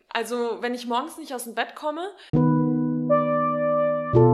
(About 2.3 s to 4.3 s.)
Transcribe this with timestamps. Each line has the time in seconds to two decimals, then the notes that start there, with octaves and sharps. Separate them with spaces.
2.33 D#3 B3 B4
3.09 D5
4.13 B2 F4 A4